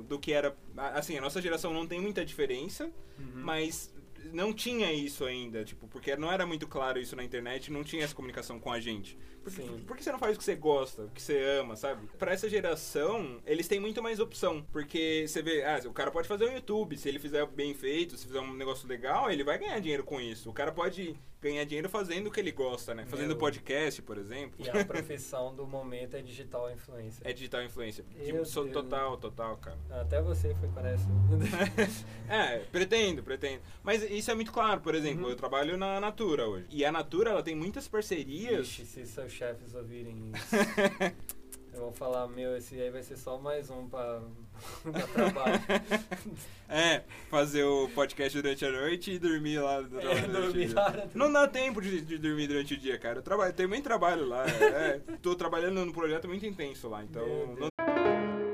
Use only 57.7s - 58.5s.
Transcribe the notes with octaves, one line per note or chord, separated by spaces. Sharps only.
E4
D4
F4
G#3